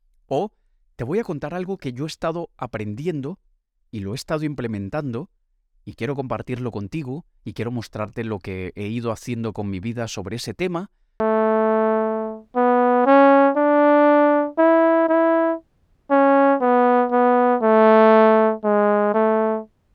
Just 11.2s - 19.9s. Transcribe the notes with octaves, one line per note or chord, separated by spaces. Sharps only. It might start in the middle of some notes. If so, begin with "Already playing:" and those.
Already playing: A3
B3
C#4
D4
E4
E4
C#4
B3
B3
A3
G#3
A3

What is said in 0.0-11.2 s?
o te voy a contar algo que yo he estado aprendiendo y lo he estado implementando, y quiero compartirlo contigo, y quiero mostrarte lo que he ido haciendo con mi vida sobre ese tema.